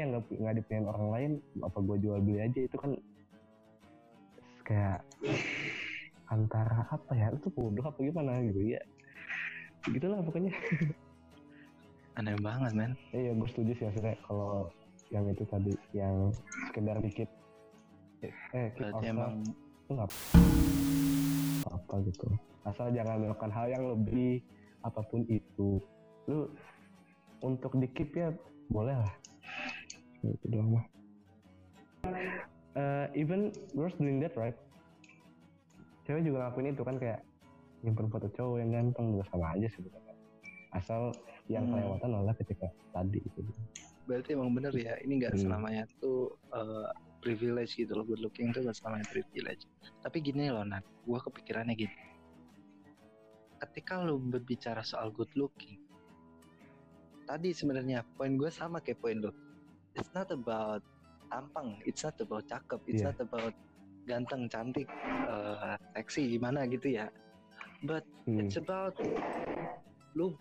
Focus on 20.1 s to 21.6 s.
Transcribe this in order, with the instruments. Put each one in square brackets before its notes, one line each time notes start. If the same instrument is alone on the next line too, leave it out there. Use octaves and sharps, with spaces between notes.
[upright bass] D#3 C#4